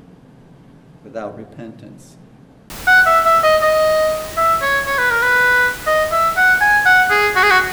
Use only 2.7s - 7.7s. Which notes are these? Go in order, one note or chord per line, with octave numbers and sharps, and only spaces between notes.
F#5
E5
E5
D#5
D#5
E5
C#5
C#5
B4
A#4
B4
D#5
E5
F#5
G#5
F#5
G#4
F#4
G#4
F#4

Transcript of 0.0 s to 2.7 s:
without repentance,